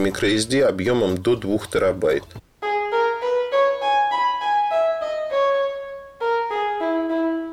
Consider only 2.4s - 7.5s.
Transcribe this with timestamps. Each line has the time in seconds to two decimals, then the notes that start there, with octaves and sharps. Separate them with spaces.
2.63 G#4
2.92 A#4
3.22 B4
3.52 C#5
3.82 G#5
4.11 B5
4.41 G#5
4.71 E5
5.01 D#5
5.31 C#5
6.21 A#4
6.50 G#4
6.81 E4
7.10 E4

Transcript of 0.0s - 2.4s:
microSD объемом до 2 терабайт.